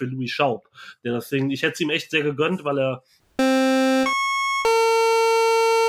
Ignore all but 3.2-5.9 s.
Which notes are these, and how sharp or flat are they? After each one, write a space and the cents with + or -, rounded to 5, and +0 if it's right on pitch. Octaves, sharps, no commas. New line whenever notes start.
C4 +10
C#6 -20
A#4 -45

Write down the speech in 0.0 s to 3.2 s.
Louis Schaub. Der deswegen, ich hätte es ihm echt sehr gegönnt, weil er,